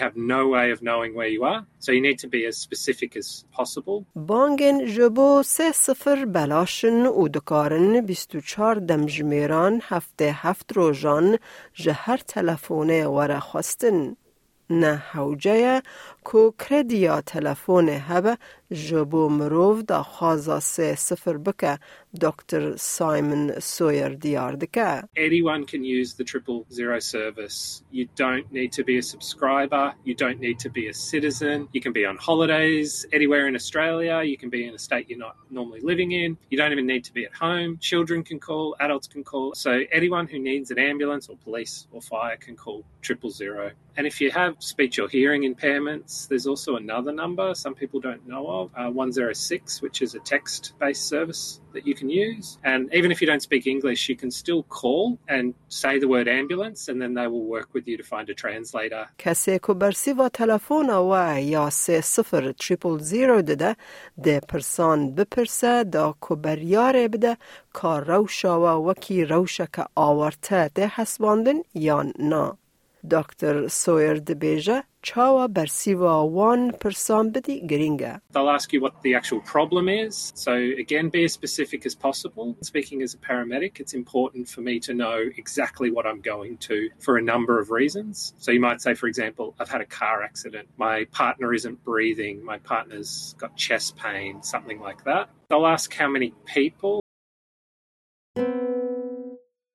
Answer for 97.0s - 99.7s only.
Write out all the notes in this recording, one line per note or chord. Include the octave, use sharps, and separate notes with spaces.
B3 C4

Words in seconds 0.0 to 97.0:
have no way of knowing where you are. So you need to be as specific as possible. بانگن جبو سه صفر بلاشن و دکارن 24 دمجمیران هفته هفت روژان جهر تلفونه وره خواستن. نه حوجه کو کردیا تلفون هبه جبو مروف دا خوازا سه صفر بکه دکتر سایمن سویر دیار دکه. Anyone can use the triple zero service. You don't need to be a subscriber. You don't need to be a citizen. You can be on holidays anywhere in Australia. You can be in a state you're not normally living in. You don't even need to be at home. Children can call, adults can call. So anyone who needs an ambulance or police or fire can call triple zero. And if you have speech or hearing impairments, there's also another number some people don't know of, uh, 106, which is a text based service that you can use. And even if you don't speak English, you can still call and say the word ambulance, and then they will work with you to find a translator. کسی که برسی و تلفون و یا سه صفر تریپل زیرو دده ده پرسان بپرسه دا که بریاره بده که روشا و وکی روشا که آورته ده حسباندن یا نه. دکتر سویر دبیجه چاوا برسیوا وان پرسان بدی گرینگه. They'll ask you what the actual problem is. So, again, be as specific as possible. Speaking as a paramedic, it's important for me to know exactly what I'm going to for a number of reasons. So, you might say, for example, I've had a car accident, my partner isn't breathing, my partner's got chest pain, something like that. They'll ask how many people